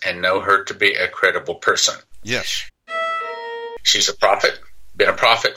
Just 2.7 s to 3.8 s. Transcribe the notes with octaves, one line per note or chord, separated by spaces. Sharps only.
E5
A#4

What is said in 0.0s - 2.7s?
and know her to be a credible person. Yes.